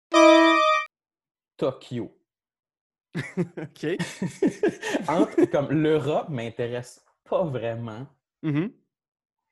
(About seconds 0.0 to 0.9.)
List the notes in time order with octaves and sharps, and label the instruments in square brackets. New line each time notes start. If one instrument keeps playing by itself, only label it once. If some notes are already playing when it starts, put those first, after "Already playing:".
[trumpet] E4 [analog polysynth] D#5 D6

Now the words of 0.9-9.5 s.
Tokyo. OK. Entre, comme l'Europe m'intéresse pas vraiment. Mm-hmm.